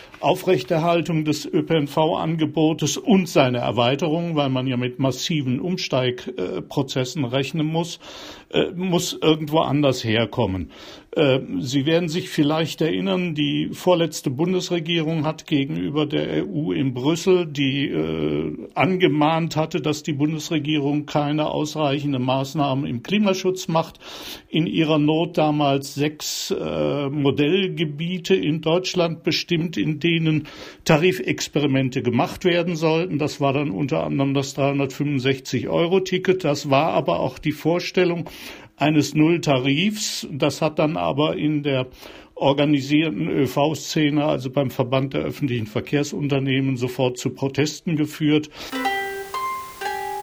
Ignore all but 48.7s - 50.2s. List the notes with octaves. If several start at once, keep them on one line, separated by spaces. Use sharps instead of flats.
C4 B4
G4
C6
G4 G#5